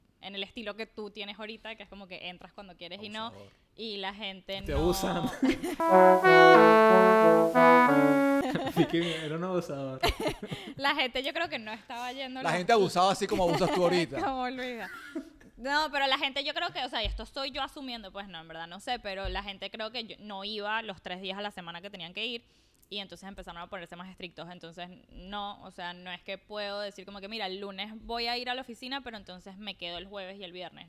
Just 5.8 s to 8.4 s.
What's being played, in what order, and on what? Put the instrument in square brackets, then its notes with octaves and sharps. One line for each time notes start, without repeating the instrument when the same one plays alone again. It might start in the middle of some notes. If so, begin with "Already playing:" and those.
Already playing: [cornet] E4
[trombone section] F#3
[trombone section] E3 [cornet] F#4
[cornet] A3
[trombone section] F#3
E3
[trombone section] E3 [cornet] B3
[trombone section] D3 [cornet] C#4